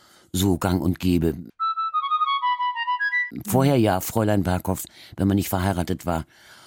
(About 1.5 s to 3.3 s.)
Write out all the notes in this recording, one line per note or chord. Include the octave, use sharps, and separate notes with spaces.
E6
E6
D#6
C#6
D#6
D#6
C#6
B5
B5
A#5
B5
G#6
B6